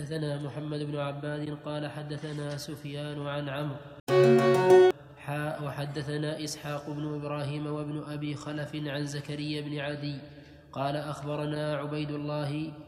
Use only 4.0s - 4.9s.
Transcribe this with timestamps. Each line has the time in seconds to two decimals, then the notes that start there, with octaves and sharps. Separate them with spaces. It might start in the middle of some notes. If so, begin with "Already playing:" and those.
4.08 C#3 F#4
4.24 A#3
4.39 C#3 F#4
4.54 F#3
4.70 F#4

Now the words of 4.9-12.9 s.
حاء وحدثنا إسحاق بن إبراهيم وابن أبي خلف عن زكريا بن عدي قال أخبرنا عبيد الله